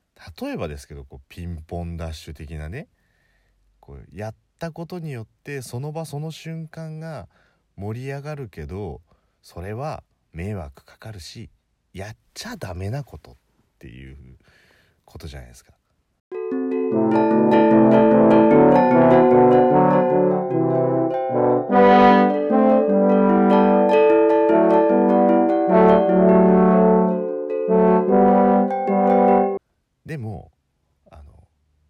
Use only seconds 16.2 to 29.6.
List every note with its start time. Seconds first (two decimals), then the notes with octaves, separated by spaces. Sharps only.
16.32 F#4 A4
16.52 C4
16.72 F#4 A4
16.91 A2 C3 A3
17.11 E4 A4 D5 A5
17.31 B2 D3 A3
17.52 E4 A4 D5 A5
17.71 C3 E3 A3
17.91 E4 A4 D5 A5
18.11 C3 E3 A3
18.31 E4 A4 D5 A5
18.51 D3 F#3 B3
18.71 F#4 C5 F#5 A5
18.91 C3 E3 B3
19.11 F#4 C5 F#5 A5
19.31 B2 D3 B3
19.51 F#4 C5 F#5 A5
19.70 D3 F#3 B3
19.91 F#4 C5 F#5 A5
20.10 D3 F#3 F#4
20.30 C5 E5 G5
20.50 C3 E3 F#4
20.70 C5 E5 G5
20.90 F#4
21.11 C5 E5 G5
21.30 B2 D3 F#4
21.50 C5 E5 G5
21.70 G3 B3 D4
21.90 A4 D5
22.10 D4
22.30 A4 D5
22.50 A3 C4 D4
22.70 A4 D5
22.89 G3 B3 D4
23.09 A4 D5
23.29 E4
23.50 A4 D5 A5
23.69 E4
23.89 A4 D5 A5
24.10 E4
24.30 A4 D5 A5
24.49 F#3 A3 E4
24.69 A4 D5 A5
24.89 G3 B3 E4
25.09 G4 D5 F#5
25.29 E4
25.49 G4 D5 F#5
25.69 F#3 A3 E4
25.89 G4 D5 F#5
26.08 F#3 A3 E4
26.29 G4 D5 F#5
26.48 D4
26.69 F#4 A4 C5
26.88 D4
27.08 F#4 A4 C5
27.28 D4
27.49 F#4 A4 C5
27.69 F#3 A3 D4
27.88 F#4 A4 C5
28.08 G3 B3 G4
28.28 C5 G5
28.49 G4
28.68 C5 G5
28.87 G3 B3 G4
29.07 C5 G5
29.28 G4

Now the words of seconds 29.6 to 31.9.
でもあの